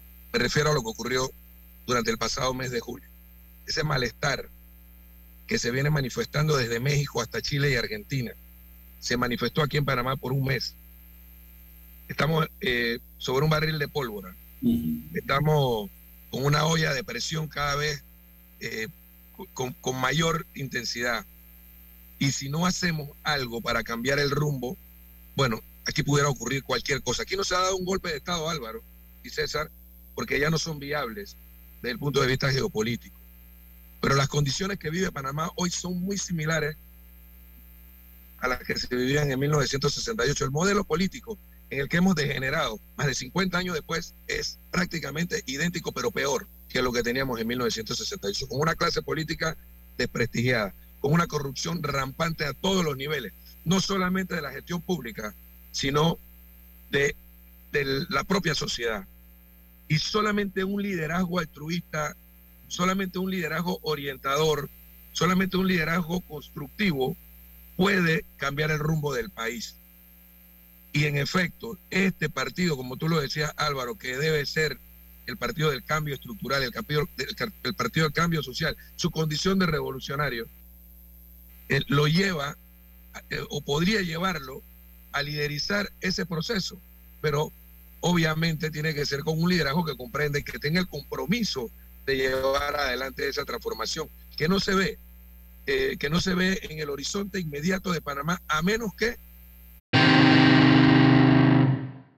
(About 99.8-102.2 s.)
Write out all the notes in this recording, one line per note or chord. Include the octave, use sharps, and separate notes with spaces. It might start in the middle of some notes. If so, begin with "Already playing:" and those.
C3 D#3